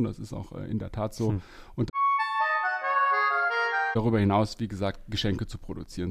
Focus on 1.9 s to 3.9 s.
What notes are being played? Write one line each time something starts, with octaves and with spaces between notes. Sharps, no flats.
C#6
A5
D#5
F#5
C#5
G#4
F5
A#4
G5